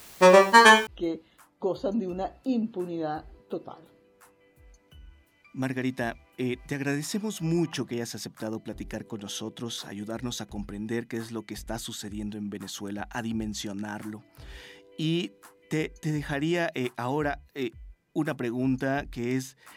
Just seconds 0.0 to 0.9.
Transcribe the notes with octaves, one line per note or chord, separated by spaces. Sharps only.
F#3
G3
A#3
A3